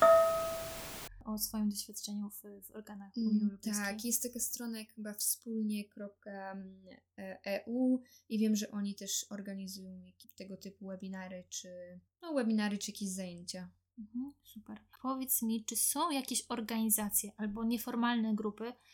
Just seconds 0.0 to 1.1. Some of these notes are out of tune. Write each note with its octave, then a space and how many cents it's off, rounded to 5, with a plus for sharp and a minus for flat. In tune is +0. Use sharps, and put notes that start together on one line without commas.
E5 +0 D#6 +35